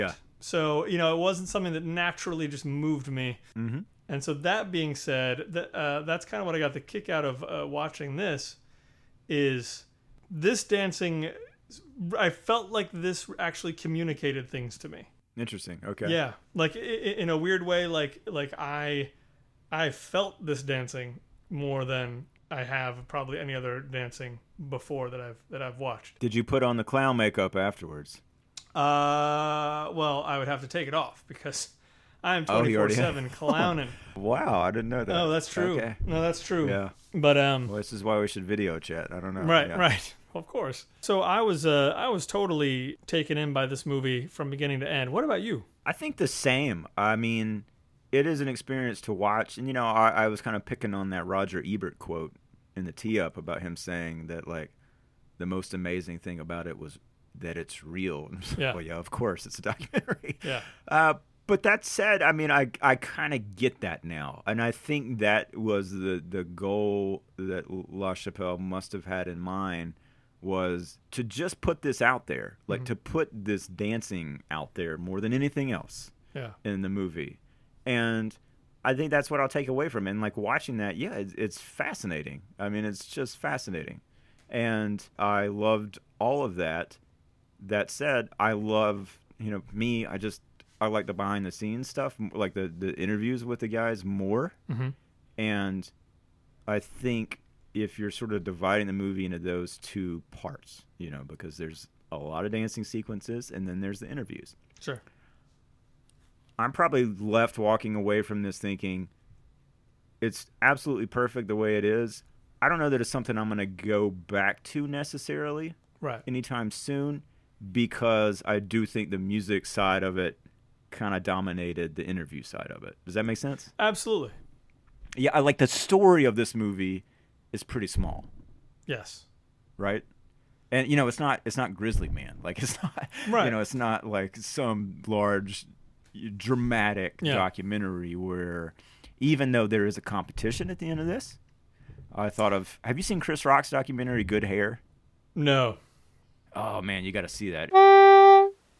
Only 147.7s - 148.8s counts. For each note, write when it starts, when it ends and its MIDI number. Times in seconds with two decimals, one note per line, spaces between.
147.74 148.41 67